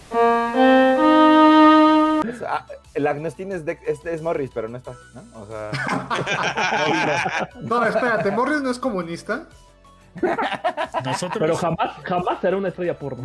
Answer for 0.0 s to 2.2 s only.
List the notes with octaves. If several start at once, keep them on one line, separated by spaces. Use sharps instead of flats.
A#3
C4
D#4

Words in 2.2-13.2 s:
el agnostino es, de, es, es Morris, pero no está, ¿no? O sea, No, espérate, Morris no es comunista. Nosotros, Pero jamás, jamás será una estrella porno.